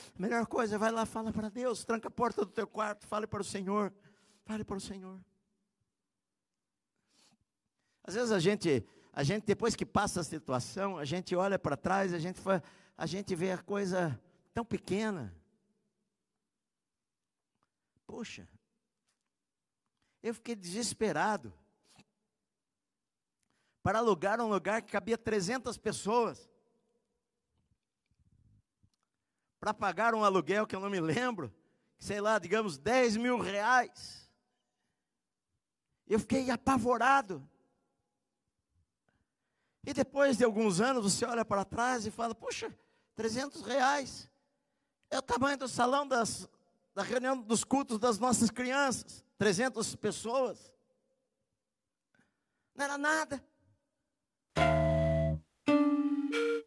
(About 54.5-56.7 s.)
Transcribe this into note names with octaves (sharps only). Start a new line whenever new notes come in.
D#2 E5 F5
C#4 D4
A#4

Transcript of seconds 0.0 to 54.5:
Melhor coisa, vai lá, fala para Deus, tranca a porta do teu quarto, fale para o Senhor, fale para o Senhor. Às vezes a gente, a gente depois que passa a situação, a gente olha para trás, a gente, a gente vê a coisa tão pequena. Poxa, eu fiquei desesperado para alugar um lugar que cabia 300 pessoas. Para pagar um aluguel que eu não me lembro, sei lá, digamos 10 mil reais. Eu fiquei apavorado. E depois de alguns anos, você olha para trás e fala: Puxa, 300 reais. É o tamanho do salão das, da reunião dos cultos das nossas crianças. 300 pessoas. Não era nada.